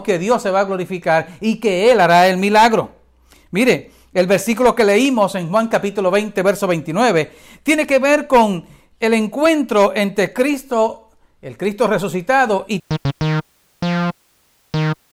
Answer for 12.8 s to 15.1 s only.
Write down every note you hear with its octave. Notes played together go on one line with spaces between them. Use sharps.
D#3
C#3
D#3
F3
D#3